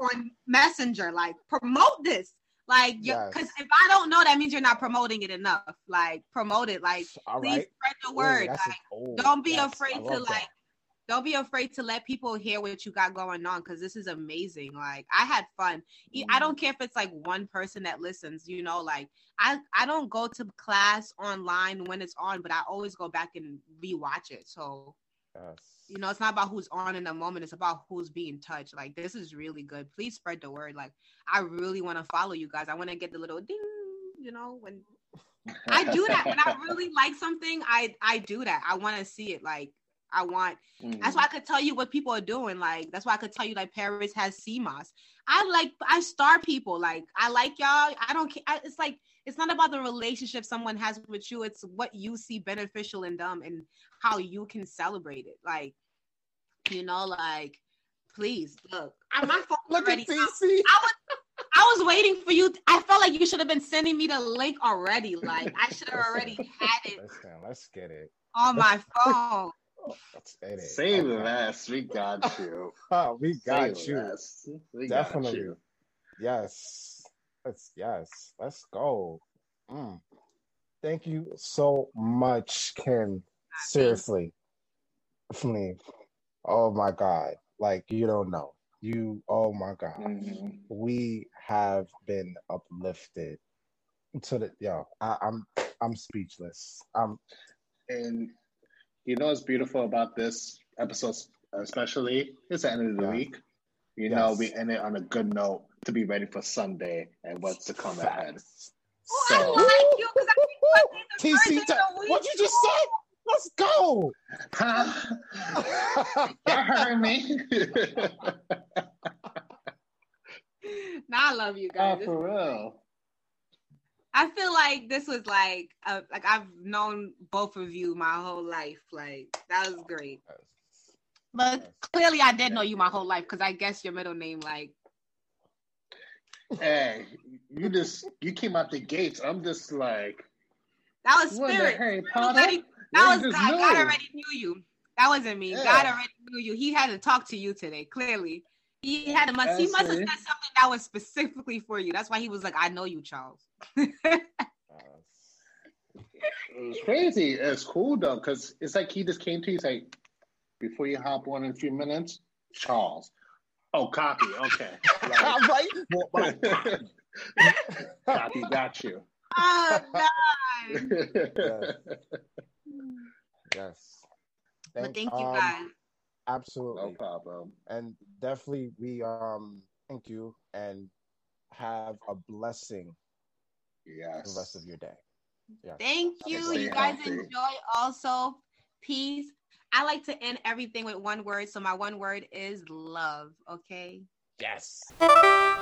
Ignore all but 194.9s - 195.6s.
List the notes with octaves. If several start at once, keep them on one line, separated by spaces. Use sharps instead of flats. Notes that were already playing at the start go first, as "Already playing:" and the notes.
E4
D5
E5
G4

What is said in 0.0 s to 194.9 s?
on Messenger. Like promote this. Like, Yes. because if I don't know, that means you're not promoting it enough. Like, promote it. Like, All please right. spread the Ooh, word. that's a- like, don't be yes, afraid to that. like don't be afraid to let people hear what you got going on because this is amazing. Like i had fun. I mm-hmm. don't care if it's like one person that listens you know like i i don't go to class online when it's on but i always go back and rewatch it. So Yes. you know it's not about who's on in the moment it's about who's being touched. Like this is really good. Please spread the word. Like i really want to follow you guys. I want to get the little ding you know when i do that. When i really like something i i do that. I want to see it. Like i want Mm. that's why I could tell you what people are doing. Like that's why I could tell you like Paris has sea moss. I like I star people. Like I like y'all. I don't care. I, it's like it's not about the relationship someone has with you. It's what you see beneficial in them and how you can celebrate it. Like you know, like please look. I, my phone Look already. at TC. I was I was waiting for you. I felt like you should have been sending me the link already. Like I should have already had it Listen, let's get it. on my phone. Let's get it. Say Okay. less. We got you. Oh, we got Say you. We got Definitely. you. Yes. Let's yes. Let's go. Mm. Thank you so much, Kim. Seriously. Definitely. Oh my God. Like you don't know. You oh my God. Mhm. We have been uplifted to the yo. I, I'm I'm speechless. I'm And you know what's beautiful about this episode, especially? It's the end of the Yeah. week. You know, we end it on a good note to be ready for Sunday and what's to come ahead. facts. Oh, I So- like you because I think TC, first day of the week. what you just said? Let's go. Huh? Y'all heard me? Nah, I love you oh, guys. This- for real. I feel like this was like uh, like I've known both of you my whole life. Like that was great. But clearly, I did know you my whole life because I guess your middle name like Hey, you just you came out the gates. I'm just like, that was what spirit. Harry That Potter? was, that was God. knew. God already knew you. That wasn't me. Yeah. God already knew you. He had to talk to you today. Clearly, he had to must. He must have said something that was specifically for you. That's why he was like, "I know you, Charles." It was it's crazy. It's cool though, because it's like he just came to you. He's like, before you hop on in a few minutes, Charles. Oh, copy. Okay. I'm like, well, well, copy. Got you. Oh God. yes. But thank you um, guys. Absolutely. no problem. and definitely we um thank you and have a blessing Yes. the rest of your day. Yeah. Thank you. Stay You guys healthy. enjoy also. Peace. I like to end everything with one word. So my one word is love. Okay. Yes.